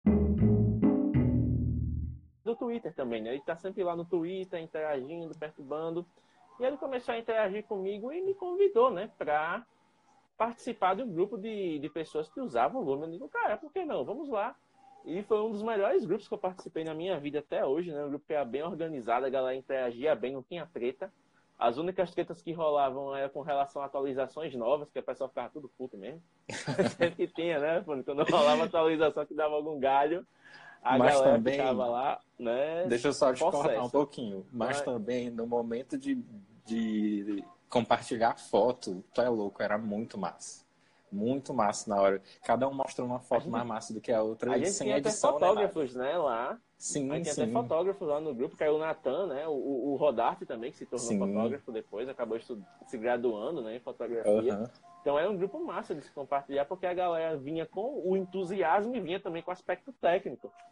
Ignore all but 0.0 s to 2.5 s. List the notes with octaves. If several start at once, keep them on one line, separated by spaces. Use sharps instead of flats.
D#2 G3 G#3
A#1 A2 G#3
G#3 C4 D4
D#1 A#1 B2 D4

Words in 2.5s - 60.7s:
do Twitter também, né? Ele tá sempre lá no Twitter, interagindo, perturbando. E ele começou a interagir comigo e me convidou, né, pra participar de um grupo de, de pessoas que usavam o Lumen. Eu digo, cara, por que não? Vamos lá. E foi um dos melhores grupos que eu participei na minha vida até hoje, né? Um grupo que era bem organizado, a galera interagia bem, não tinha treta. As únicas tretas que rolavam era com relação a atualizações novas, que a pessoa ficava tudo puto mesmo. Sempre que tinha, né? Quando rolava atualização que dava algum galho, a mas galera também, ficava lá, né? Deixa eu só te cortar um pouquinho. Mas, mas também, no momento de, de compartilhar foto, tu é louco, era muito massa. Muito massa na hora. Cada um mostrando uma foto mais massa do que a outra. A gente sem tinha edição, até fotógrafos, né, lá. Sim, a gente sim. até fotógrafos lá no grupo, que é o Natan, né? O, o Rodarte também, que se tornou sim. fotógrafo depois, acabou se graduando né, em fotografia. Uhum. Então era um grupo massa de se compartilhar, porque a galera vinha com o entusiasmo e vinha também com o aspecto técnico.